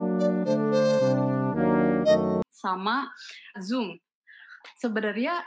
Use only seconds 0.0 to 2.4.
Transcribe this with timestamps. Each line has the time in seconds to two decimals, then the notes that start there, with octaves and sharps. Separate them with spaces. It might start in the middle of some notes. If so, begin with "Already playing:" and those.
Already playing: F#3 A#3 D4
0.18 D5
0.45 D3 A3 D4 C5
0.71 C5
0.99 C3 G3 D4
1.52 D#2 D#3 F#3 A#3 D4
2.05 F#2 D#3 F#3 A3 D#5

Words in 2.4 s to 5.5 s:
sama Zoom sebenarnya